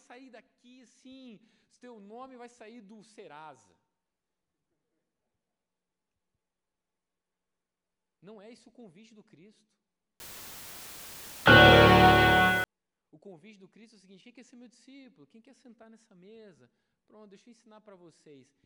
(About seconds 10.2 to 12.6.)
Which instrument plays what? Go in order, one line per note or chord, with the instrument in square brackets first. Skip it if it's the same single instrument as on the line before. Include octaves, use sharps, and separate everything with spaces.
[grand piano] D1 C5 F6 [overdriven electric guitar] F#3 [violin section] F#4 A#4 D5 [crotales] F#6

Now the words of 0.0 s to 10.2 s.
sair daqui assim, teu nome vai sair do Serasa. Não é isso o convite do Cristo.